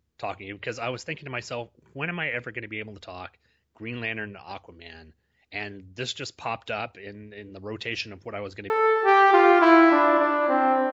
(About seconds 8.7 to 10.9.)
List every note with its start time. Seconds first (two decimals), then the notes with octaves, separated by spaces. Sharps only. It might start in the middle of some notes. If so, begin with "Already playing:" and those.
Already playing: A4
9.04 G4
9.33 F4
9.61 E4
9.92 D4
10.20 D4
10.48 C4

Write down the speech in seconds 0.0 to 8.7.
talk to you because I was thinking to myself, when am I ever going to be able to talk Green Lantern and Aquaman? And this just popped up in in the rotation of what I was going to